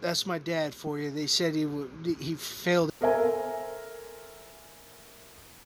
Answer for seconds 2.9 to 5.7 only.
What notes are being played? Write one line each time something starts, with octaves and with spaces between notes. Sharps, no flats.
A4 A#4 C5 E5 G#5 A#5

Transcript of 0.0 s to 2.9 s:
that's my dad for you. They said he would, he failed